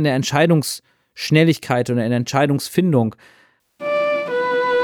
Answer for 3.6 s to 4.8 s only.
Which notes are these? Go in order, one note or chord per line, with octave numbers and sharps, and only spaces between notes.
D5
B4